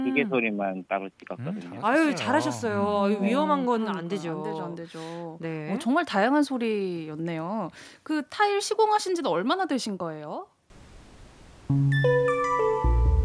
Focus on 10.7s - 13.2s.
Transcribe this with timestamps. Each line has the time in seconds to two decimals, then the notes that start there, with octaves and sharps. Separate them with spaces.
11.70 C#3
11.92 A6
12.04 B4
12.28 D6
12.44 B5
12.59 A4
12.84 A#1
13.06 D#2